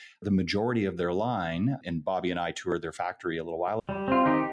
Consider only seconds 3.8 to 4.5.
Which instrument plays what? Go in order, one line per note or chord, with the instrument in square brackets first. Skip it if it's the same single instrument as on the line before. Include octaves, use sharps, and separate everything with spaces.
[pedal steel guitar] G3
C4 F4
D#3 D#4 G4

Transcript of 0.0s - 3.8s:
The majority of their line, and Bobby and I toured their factory a little while